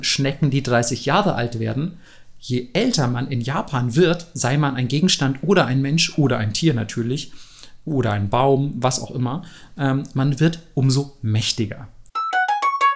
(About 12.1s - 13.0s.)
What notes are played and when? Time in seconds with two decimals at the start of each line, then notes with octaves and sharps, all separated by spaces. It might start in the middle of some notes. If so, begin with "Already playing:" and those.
12.15 E6
12.33 F#5
12.48 G#5
12.62 C#6
12.81 C#5